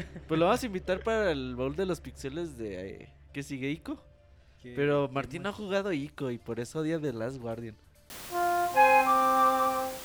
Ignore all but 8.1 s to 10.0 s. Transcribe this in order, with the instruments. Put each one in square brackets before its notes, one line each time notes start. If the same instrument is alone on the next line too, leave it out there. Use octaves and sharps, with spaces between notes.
[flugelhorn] F4
[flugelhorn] C4 [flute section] C5 G#5
[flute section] D6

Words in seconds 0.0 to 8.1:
Pues lo vamos a invitar para el bowl de los pixeles de eh, que sigue Ico. Pero Martín no ha jugado Ico y por eso odia The Last Guardian.